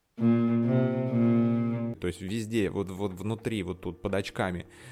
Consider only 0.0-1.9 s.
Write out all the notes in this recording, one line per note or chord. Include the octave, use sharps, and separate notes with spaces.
A#2
C3
A#2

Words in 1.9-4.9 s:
то есть везде, вот, вот внутри, вот тут под очками,